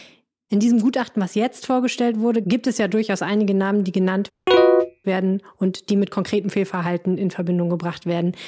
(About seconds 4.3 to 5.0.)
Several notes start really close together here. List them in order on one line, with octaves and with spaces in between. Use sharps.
F#4 B4 F4 D#5